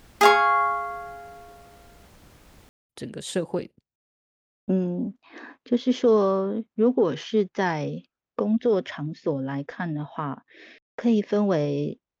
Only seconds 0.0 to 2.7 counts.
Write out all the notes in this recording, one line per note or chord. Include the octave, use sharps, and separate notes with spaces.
G#4 F5 C#6